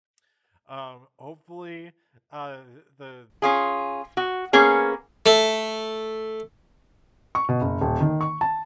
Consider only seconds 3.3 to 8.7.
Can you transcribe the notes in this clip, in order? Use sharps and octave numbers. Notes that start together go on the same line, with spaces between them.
C#4 F4 G#4
F#4
A#3 B3 C#4 G#4
A3
C#6
B2
F#1
D#1
D#3
C#6
A5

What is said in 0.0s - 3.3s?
Um, hopefully, uh, the